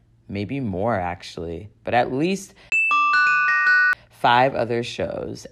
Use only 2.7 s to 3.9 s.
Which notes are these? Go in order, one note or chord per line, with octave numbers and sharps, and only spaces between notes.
E7
D6
F#6
D#7
A#6
F#6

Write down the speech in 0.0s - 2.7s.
maybe more actually, but at least